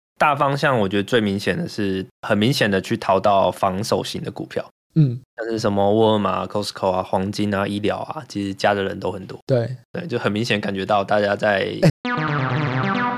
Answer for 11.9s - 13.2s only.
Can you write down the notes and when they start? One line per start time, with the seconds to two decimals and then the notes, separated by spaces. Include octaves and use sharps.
12.05 B3
12.17 D#3
12.28 D3
12.38 C3
12.50 B2
12.56 D#3
12.61 D3
12.67 B2
12.72 C3
12.83 G3
12.95 B3